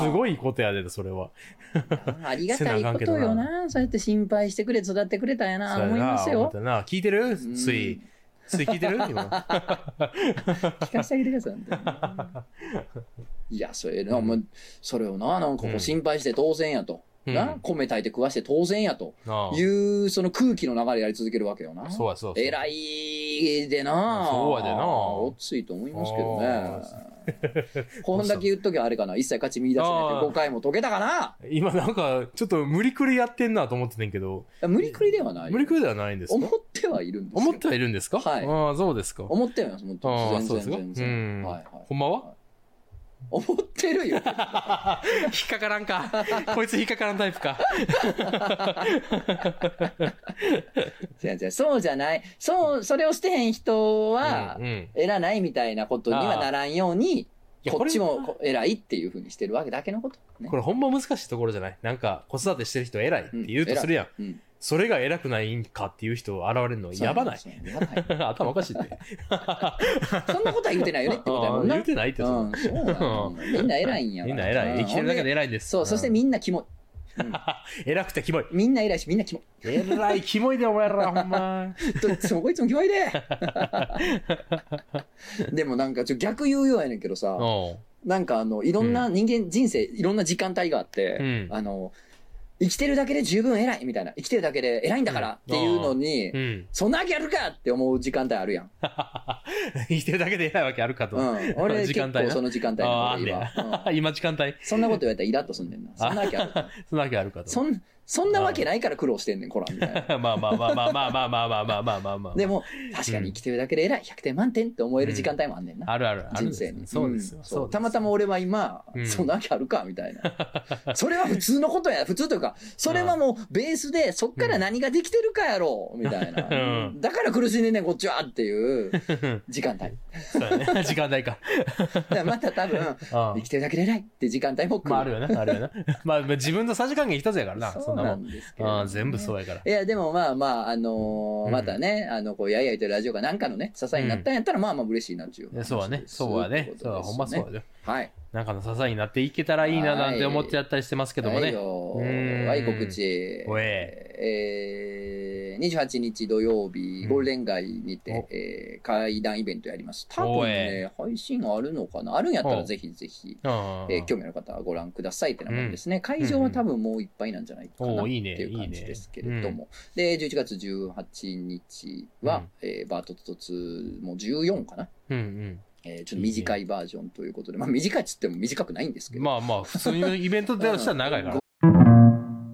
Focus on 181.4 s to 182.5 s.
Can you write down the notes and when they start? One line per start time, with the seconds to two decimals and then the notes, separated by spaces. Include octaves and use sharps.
181.63 E3
181.69 G#2
181.74 F2
181.80 B2
181.86 A#2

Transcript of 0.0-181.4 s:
すごいことやで、それは。ありがたいことよな。そうやって心配してくれ、育ってくれたんやな、思いますよ。な。聞いてる？んつい。つい聞いてる？今。聞かせてあげてください。いや、それな、もうそれをな、なんかこうんう心配して当然やと。うんな、米炊いて食わして当然やと。いう、その空気の流れやり続けるわけよな。そうやそうや。偉いでなそうやでなおっついと思いますけどあね。こんだけ言っときゃあれかな。一切勝ち見出してないあー5回も解けたかな今なんか、ちょっと無理くりやってんなと思ってたんやけど、無理くりではない。無理くりではないんですか？思ってはいるんですよ。思ってはいるんですか？はいああ、そうですか。思ってはいます、思ってああ、ます。そうですか？はい。ほんまは？思ってるよ。引っかからんか。こいつ引っかからんタイプか。全然そうじゃない。そう、それをしてへん人は偉ないみたいなことにはならんように、やこっちこもこ偉いっていうふうにしてるわけだけのこと。ねこれほんま難しいところじゃない？なんか、子育てしてる人偉いって言うとするやん。うんうんそれが偉くないんかっていう人現れるのやばないやばい 頭おかしいって。そんなことは言うてないよねってことやもんな。言うてないってうそん、そうなの。みんな偉いんやみんな偉い。生きてるだけで偉いんです。そう、そしてんみんなキモい。偉くてキモい。みんな偉いし、みんなキモい。偉い、キモいでお前ら、ほんま。どっちもこいつもキモいで。でもなんかちょっと逆言うようやねんけどさ、なんかあの、いろんな人間、人生、いろんな時間帯があって、うんあの、生きてるだけで十分偉いみたいな、生きてるだけで偉いんだからっていうのに、うん。そんなわけあるかって思う時間帯あるやん。生きてるだけで偉いわけあるかと。うん。俺 時間帯な結構その時間帯のああ、方がいいわ。ね 今時間帯。うんそんなこと言われたらイラッとすんねんな。そんなわけあるか。そんなわけあるかと。そん、そんなわけないから苦労してんねん、こら、みたいな。まあまあまあまあまあまあまあまあまあまあまあ。でも、確かに生きてるだけで偉い、100点満点って思える時間帯もあんねんな。あるある、人生に。そうですよ。たまたま俺は今、そんなわけあるかみたいな。それは普通のことや。普通というか、それはもうベースで、そっから何ができてるかやろみたいな。だから苦しんでんねん、こっちはっていう時間帯。そうやね。時間帯か。また多分、生きてるだけで偉いって時間帯も来る。まああるよね、あるよね。まあ自分のさじ加減一つやからな、んなもん。でああ全部そうやから。いや、でもまあまあ、あのーうんまたね、あの、こう、やいやいとラジオがなんかのね、支えになったんやったら、まあまあ嬉しいなっていう。そうはね、そうはね。そうはほんまそうう。やで。はい。なんかの支えになっていけたらいいななんて思ってやったりしてますけどもね。はいはい、告知。おい えー、28日土曜日、うん。ゴールデン街にてお、えー、会談イベントやります。多分おね、配信あるのかな？あるんやったおらぜひぜひ、えー興味ある方はご覧くださいってな感じですね。会場は多分もういっぱいなんじゃないかなっておいいね。いう感じですけれども。で、11月18日は、えーバートトツもう14かな？うんうん。えーちょっと短いバージョンということで、まあ短いっつっても短くないんですけど。まあまあ、普通のイベン トでしたら長いからな。